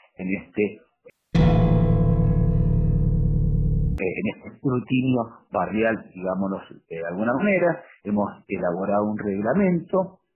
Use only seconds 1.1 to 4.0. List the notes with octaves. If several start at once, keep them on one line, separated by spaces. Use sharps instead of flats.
D1 A#1 E3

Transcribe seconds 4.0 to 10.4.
en este escrutinio barrial, digámoslo de alguna manera. Hemos elaborado un reglamento